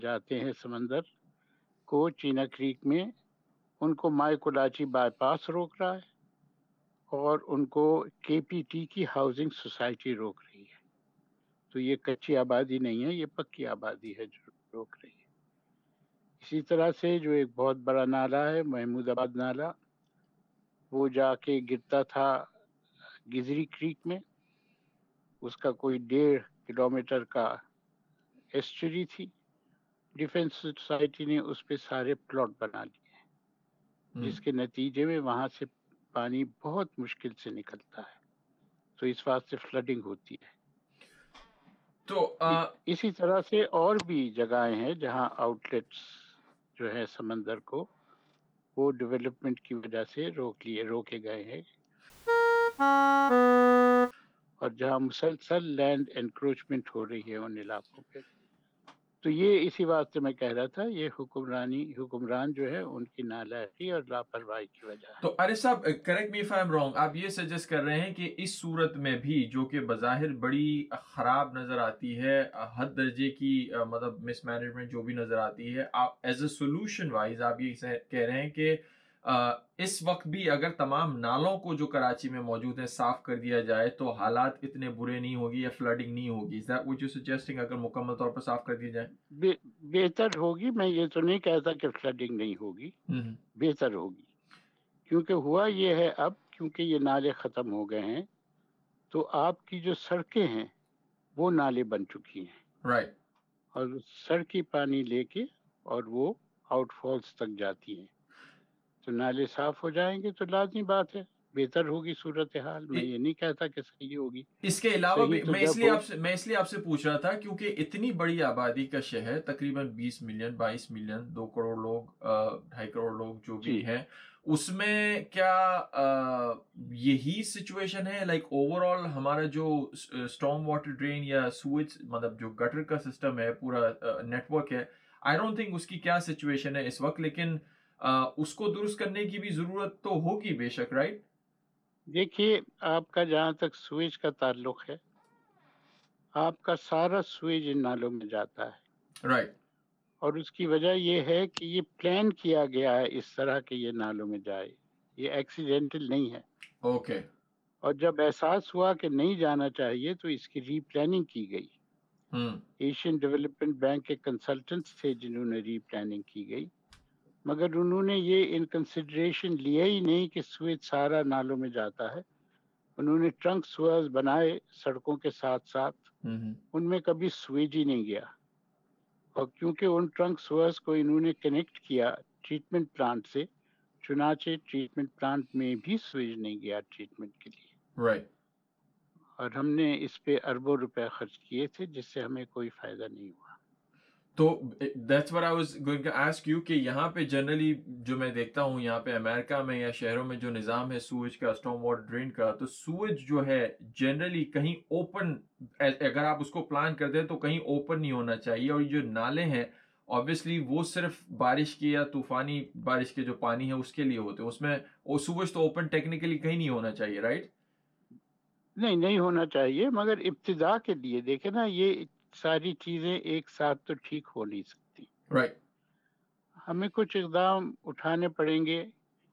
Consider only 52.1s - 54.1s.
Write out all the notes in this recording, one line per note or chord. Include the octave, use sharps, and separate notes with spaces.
A#4
C#4
B3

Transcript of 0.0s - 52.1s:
جاتے ہیں سمندر کو چینا کریک میں ان کو مائی کولاچی بائی پاس روک رہا ہے اور ان کو کے پی ٹی کی ہاؤسنگ سوسائٹی روک رہی ہے۔ تو یہ کچی آبادی نہیں ہے یہ پکی آبادی ہے جو روک رہی ہے۔ اسی طرح سے جو ایک بہت بڑا نالا ہے محمود آباد نالا وہ جا کے گرتا تھا گزری کریک میں۔ اس کا کوئی ڈیڑھ کلومیٹر کا ایسٹری تھی۔ ڈیفینس سوسائٹی نے اس پہ سارے پلاٹ بنا لیے۔ جس کے نتیجے میں وہاں سے پانی بہت مشکل سے نکلتا ہے۔ تو اس واسطے فلڈنگ ہوتی ہے۔ تو آ... اسی طرح سے اور بھی جگہیں ہیں جہاں آؤٹ لیٹس جو ہے سمندر کو، وہ ڈیولپمنٹ کی وجہ سے روک لیے، روکے گئے ہیں۔